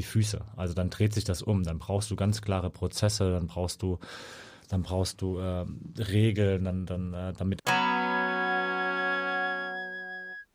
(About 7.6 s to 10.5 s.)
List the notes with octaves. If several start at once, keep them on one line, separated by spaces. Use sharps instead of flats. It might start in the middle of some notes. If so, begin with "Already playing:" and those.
F#3 B3 C#4 G#6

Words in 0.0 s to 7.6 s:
Füße. Also dann dreht sich das um, dann brauchst du ganz klare Prozesse, dann brauchst du dann brauchst du äh, Regeln, dann, dann, äh, damit